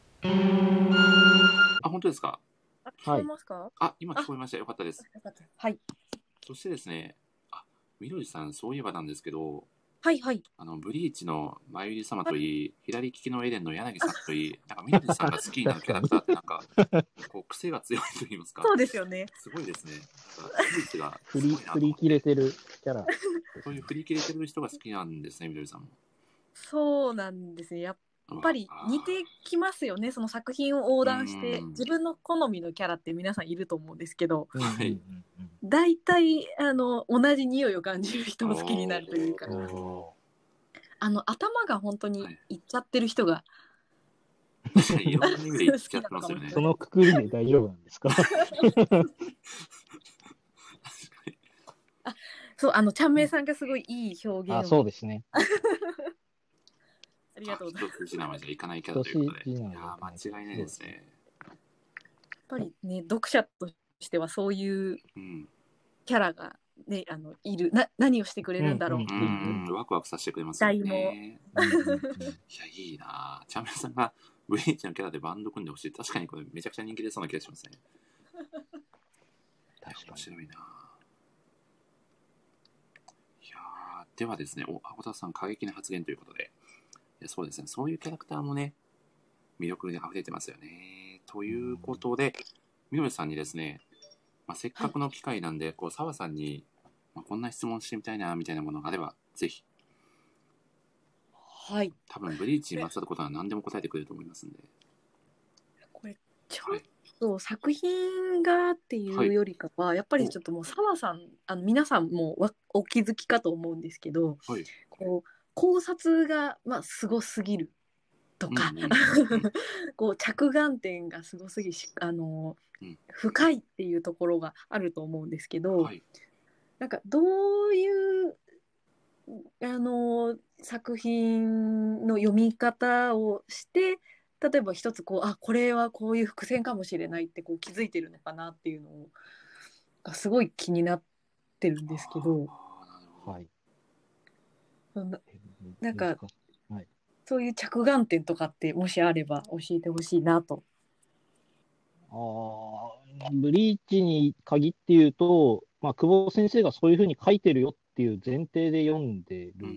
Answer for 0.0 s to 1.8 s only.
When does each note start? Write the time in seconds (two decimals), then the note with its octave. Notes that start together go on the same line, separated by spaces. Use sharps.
0.24 F#3 G3
0.94 F6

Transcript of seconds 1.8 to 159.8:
あ、本当ですか？あ聞こえますか、あ、今聞こえました。よかったです。よかったはいそしてですね、あ、みどりさん、そういえばなんですけど、はいはい。あの、ブリーチのまゆり様といい、左利きのエレンの柳さんといい、 なんかみどりさんが好きになるキャラクターって なんか、こう、癖が強いと言いますか、そうですよね。すごいですね。なんかブリーチが 振り、すごいな振り切れてるキャラ。そういう振り切れてる人が好きなんですね、みどりさんも。そうなんですね。やっやぱり似てきますよねその作品を横断してうん。自分の好みのキャラって皆さんいると思うんですけどはい大体あの同じ匂いを感じる人も好きになるというか。あの頭が本当にはい。いっちゃってる人が、いろんな意味で言っちゃってますよね。そのくくりで大丈夫なんですか？確かに。そうあのちゃんめいさんがすごいいい表現を。あ、そうですね。ありがとうございます一筋縄じゃいかないキャラということで。いや間違いないですね。やっぱりね読者としてはそういううん。キャラがねあのいるな何をしてくれるんだろうってういう、ん、ワクワクさせてくれますよね。いや、いいなぁ。チャンメンさんがブリーチのキャラでバンド組んでほしい。確かにこれめちゃくちゃ人気出そうな気がしますね。面確かに。白いなぁ。いやーではですね、お、アゴタさん過激な発言ということで。そうですね、そういうキャラクターもね、魅力で溢れてますよね。ということで、みどりさんにですね、まあ、せっかくの機会なんで、こう、澤さんに、まあ、こんな質問してみたいな、みたいなものがあれば、ぜひ、はい多分ブリーチにまつわることは何でも答えてくれると思いますんで。これちょっはい。と作品がっていうよりかは、やっぱりちょっともう澤さんあの皆さんもわお気づきかと思うんですけどはい。こう考察がまあすごすぎるとか、うんうんうんこう着眼点がすごすぎしあの、うん深いっていうところがあると思うんですけど、はい。なんかどういうあの作品の読み方をして例えば一つこうあこれはこういう伏線かもしれないってこう気づいてるのかなっていうのをがすごい気になってるんですけどはい。そんななんかはい。そういう着眼点とかってもしあれば教えてほしいなと。ああ、ブリーチに限って言うと、まあ、久保先生がそういうふうに書いてるよっていう前提で読んでる。